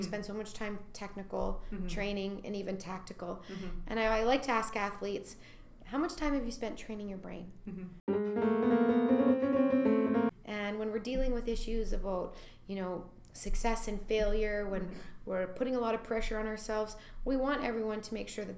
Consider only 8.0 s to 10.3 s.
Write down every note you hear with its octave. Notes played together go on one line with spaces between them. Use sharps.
G3
G#3
A#3
A3
B3
A#3
B3
C4
C#4
C4
C#4
C#4
C4
C4
A3
A3
A#3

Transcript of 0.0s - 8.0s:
We spend so much time technical mm-hmm. training and even tactical. Mm-hmm. And I, I, like to ask athletes, how much time have you spent training your brain? Mm-hmm.